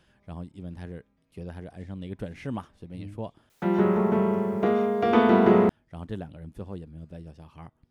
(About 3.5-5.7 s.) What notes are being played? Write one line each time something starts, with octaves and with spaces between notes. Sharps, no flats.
F3 G3
F#3 G#3
G3 A3
G3 A3
G#3 A#3
A#3
A3 B3
G3 A3
F#3 G#3